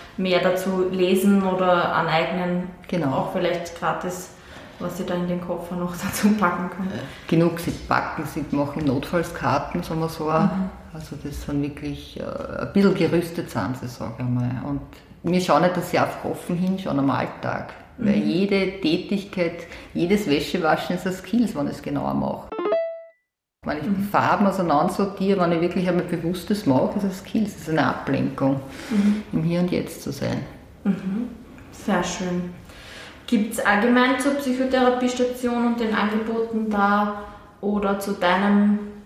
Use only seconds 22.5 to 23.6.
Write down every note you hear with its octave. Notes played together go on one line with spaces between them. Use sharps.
A4
F4
G#4
E5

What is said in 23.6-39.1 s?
Wenn ich mhm. die Farben auseinandersortiere, wenn ich wirklich einmal Bewusstes mache, ist es Skills, ist eine Ablenkung, mhm. im Hier und Jetzt zu sein. Mhm. Sehr schön. Gibt es allgemein zur Psychotherapiestation und den Angeboten da oder zu deinem